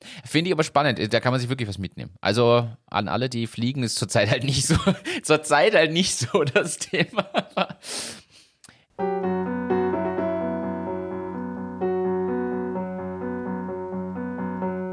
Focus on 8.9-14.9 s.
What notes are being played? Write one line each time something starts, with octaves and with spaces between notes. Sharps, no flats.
F#3 G4
F#2 F#4
B3
F#2 F#4
F#3 E4
F#4
F#2 E4
B3
F#2
F#3
F#2
B3
F#2
F#3 F#4
F#2
B3
F#2
F#3
F#2
B3
F#2
F#3
F#2
B3
F#2
F#3